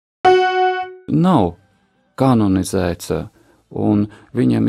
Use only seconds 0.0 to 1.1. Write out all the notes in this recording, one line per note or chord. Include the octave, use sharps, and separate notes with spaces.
F#4